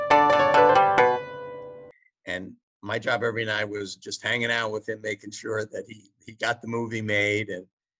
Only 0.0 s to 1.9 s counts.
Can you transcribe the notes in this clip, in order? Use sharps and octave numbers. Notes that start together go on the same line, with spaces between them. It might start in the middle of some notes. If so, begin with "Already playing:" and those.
Already playing: D5
D3 D5
D3 D5
C#5
D3 B4
C5
G3
B2 B4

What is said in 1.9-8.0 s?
And my job every night was just hanging out with him, making sure that he, he got the movie made and,